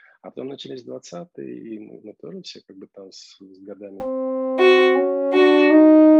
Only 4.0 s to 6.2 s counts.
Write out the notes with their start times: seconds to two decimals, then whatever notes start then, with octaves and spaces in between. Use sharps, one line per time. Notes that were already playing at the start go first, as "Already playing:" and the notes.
Already playing: C4
4.58 F#4
4.95 C#4
5.33 D4 F#4
5.70 D#4